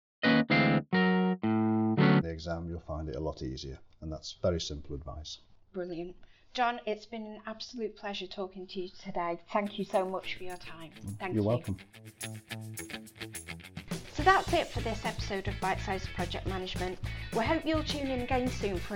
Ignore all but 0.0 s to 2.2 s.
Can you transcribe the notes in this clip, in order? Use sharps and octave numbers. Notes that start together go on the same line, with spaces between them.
D#2 A#3 C#4 B4 D#5
D2 E3 G#3 C4 F5
F#3 A#4
A2
D3 F#3 A3 B3 C#4